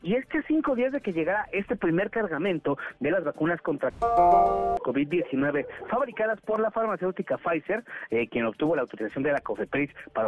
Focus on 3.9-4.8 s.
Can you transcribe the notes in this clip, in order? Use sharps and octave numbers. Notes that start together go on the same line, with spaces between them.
A#3
F3
G3
A#3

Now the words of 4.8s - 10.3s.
COVID-19 fabricadas por la farmacéutica Pfizer, eh, quien obtuvo la autorización de la COFEPRIS para